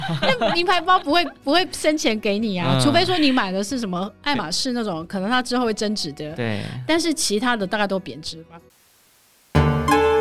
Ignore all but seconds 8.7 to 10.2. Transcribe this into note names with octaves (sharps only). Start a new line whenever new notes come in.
D#2 D3
D4 A4 G#5 C6